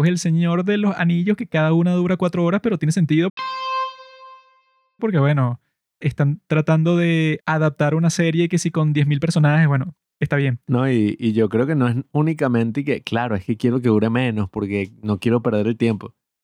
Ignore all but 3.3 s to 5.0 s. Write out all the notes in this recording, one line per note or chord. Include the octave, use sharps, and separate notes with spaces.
C5